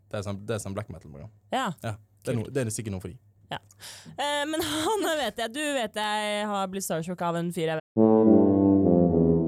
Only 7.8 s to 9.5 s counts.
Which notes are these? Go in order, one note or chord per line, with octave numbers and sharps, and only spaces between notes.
A2
G2
F2
E2